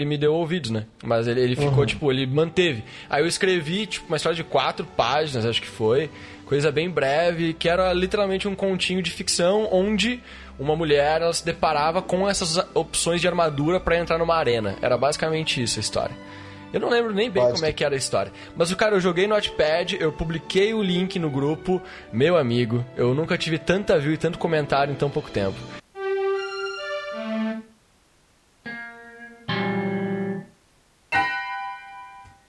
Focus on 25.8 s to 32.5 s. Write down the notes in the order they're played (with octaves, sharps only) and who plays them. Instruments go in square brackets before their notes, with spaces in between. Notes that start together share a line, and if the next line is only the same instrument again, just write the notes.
[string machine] G4
F6
D5
A3
[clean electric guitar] A#3
A#2 E3 F#3 G3 C6
[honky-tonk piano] G5 B5 F#6 A#6 C7 E7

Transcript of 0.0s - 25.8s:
ele me deu ouvidos, né? Mas ele, ele ficou, tipo, ele manteve. Aí eu escrevi, tipo, uma história de quatro páginas, acho que foi coisa bem breve, que era literalmente um continho de ficção onde uma mulher ela se deparava com essas opções de armadura pra entrar numa arena. Era basicamente isso a história. Eu não lembro nem bem Pode. como é que era a história. Mas o cara, eu joguei no Notepad, eu publiquei o link no grupo, meu amigo, eu nunca tive tanta view e tanto comentário em tão pouco tempo.